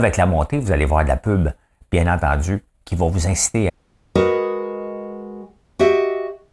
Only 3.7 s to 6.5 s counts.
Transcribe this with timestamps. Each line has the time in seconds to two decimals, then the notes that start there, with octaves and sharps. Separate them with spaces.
4.15 G#3 F#4 A#4 B4 D#5
5.79 F#4 G4 D#5 E5